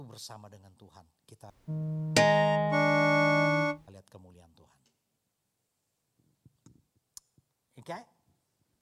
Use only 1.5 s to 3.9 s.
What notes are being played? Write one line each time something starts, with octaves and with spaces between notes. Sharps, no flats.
D#3
G#3 A#5
D4 C#6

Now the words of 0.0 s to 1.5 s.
bersama dengan Tuhan, kita